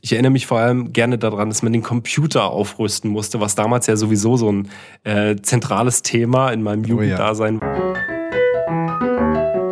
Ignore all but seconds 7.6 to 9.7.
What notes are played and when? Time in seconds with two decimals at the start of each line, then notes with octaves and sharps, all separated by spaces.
7.62 C#2
7.76 F#3
7.95 A6
8.08 E4
8.32 B4
8.54 E5
8.67 E3
8.88 D#6
9.01 B3
9.17 D#2
9.35 E5
9.54 F#3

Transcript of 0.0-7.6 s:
Ich erinnere mich vor allem gerne daran, dass man den Computer aufrüsten musste, was damals ja sowieso so ein äh, zentrales Thema in meinem Jugenddasein oh ja.